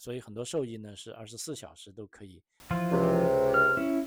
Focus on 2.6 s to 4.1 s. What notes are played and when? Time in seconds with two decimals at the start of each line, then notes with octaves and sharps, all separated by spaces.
2.71 E3 F3 F4
2.92 C#2 C3
3.54 F6
3.77 C#4 E4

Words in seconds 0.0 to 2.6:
所以很多兽医呢是二十四小时都可以